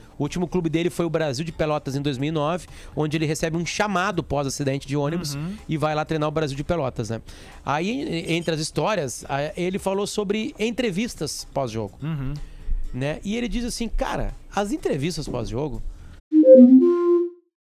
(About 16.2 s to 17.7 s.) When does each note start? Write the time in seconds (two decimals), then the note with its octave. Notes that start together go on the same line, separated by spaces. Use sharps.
16.32 D#4
16.44 C5
16.56 B3
16.68 C4
16.79 F4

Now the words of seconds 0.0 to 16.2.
O último clube dele foi o Brasil de Pelotas em 2009, onde ele recebe um chamado pós-acidente de ônibus Uhum. e vai lá treinar o Brasil de Pelotas, né? Aí, entre as histórias, ele falou sobre entrevistas pós-jogo Uhum. né? E ele diz assim, cara, as entrevistas pós-jogo,